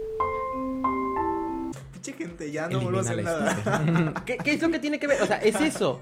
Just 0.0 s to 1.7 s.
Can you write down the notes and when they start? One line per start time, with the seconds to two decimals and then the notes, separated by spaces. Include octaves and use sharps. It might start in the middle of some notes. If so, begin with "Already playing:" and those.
Already playing: A4
0.20 C5 C6
0.53 C4
0.84 G4 C6
1.16 E4 A5
1.48 C4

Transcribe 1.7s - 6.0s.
pinche gente, ya no vuelvo a hacer nada. ¿Qué, qué es lo que tiene que ver? O sea, es eso.